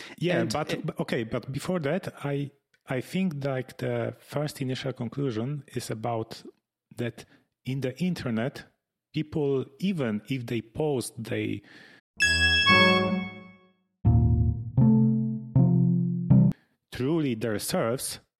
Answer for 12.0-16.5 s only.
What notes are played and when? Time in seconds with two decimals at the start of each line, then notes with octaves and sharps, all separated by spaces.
12.20 E2 G#6 E7
12.67 G#2 F#3 G#3 C#6
14.05 G#1 D#2 A#2
14.77 C3 A3
15.55 C3 F3
16.30 C3 E3 G3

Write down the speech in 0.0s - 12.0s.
Yeah, and, but uh, okay, but before that, I I think like the first initial conclusion is about that in the internet, people, even if they post they